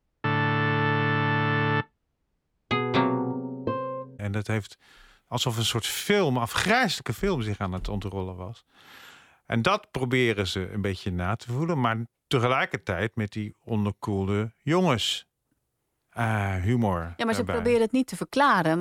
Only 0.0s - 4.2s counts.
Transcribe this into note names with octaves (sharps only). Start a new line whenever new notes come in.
A2 D3 A4
B2 G#4
C3 F#3 A#3
C5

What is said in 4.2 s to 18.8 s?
En dat heeft alsof een soort film, afgrijzelijke film, zich aan het ontrollen was. En dat proberen ze een beetje na te voelen, maar tegelijkertijd met die onderkoelde jongens. eh, humor. Ja, maar ze proberen het niet te verklaren.